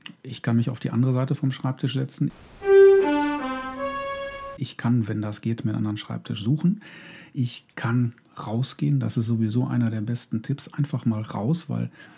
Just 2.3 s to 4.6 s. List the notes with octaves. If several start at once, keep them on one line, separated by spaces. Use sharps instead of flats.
G4
D4
C4
C#5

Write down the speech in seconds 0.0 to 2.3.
Ich kann mich auf die andere Seite vom Schreibtisch setzen.